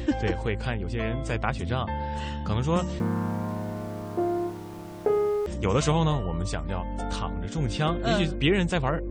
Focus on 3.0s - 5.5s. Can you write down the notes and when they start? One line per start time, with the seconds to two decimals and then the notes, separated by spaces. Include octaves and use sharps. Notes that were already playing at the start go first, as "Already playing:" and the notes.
Already playing: G#2 F3 A#3
4.17 F4
5.06 G#4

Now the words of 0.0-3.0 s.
对会看有些人在打雪仗，可能说